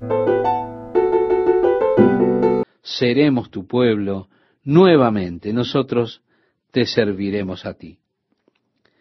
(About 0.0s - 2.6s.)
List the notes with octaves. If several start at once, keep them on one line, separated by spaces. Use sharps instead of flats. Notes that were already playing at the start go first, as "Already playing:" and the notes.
Already playing: A2 B3
A4 C5
G4 B4
F#5 A5
F#4 A4
F#4 A4
F#4 A4
F#4 A4
G4 B4
A4 C5
C3 G3 B3 G4 B4
F#4 A4
F#4 A4